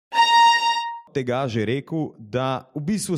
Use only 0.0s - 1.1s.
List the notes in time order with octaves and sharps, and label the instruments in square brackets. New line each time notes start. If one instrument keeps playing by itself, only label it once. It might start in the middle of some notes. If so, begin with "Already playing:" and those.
[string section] A#5